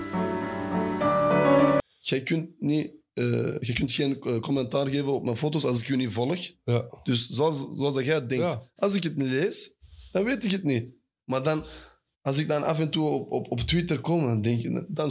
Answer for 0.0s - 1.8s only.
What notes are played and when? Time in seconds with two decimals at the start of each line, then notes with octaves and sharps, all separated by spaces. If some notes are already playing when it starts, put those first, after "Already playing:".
Already playing: G2 E4 E5
0.13 F#3 A3
0.42 G2
0.71 F#3 A3
1.01 D2 D4 D5
1.30 D3 F#3 A3 B4
1.45 C#4 C#5
1.59 D4 D5